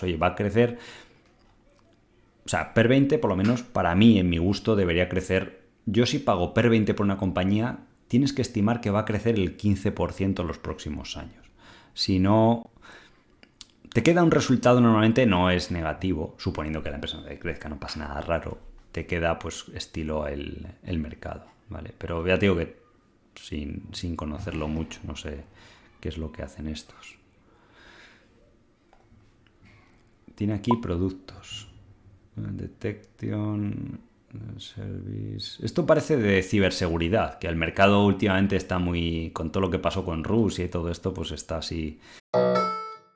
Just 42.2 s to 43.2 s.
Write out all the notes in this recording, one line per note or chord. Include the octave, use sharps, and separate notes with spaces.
B1
A4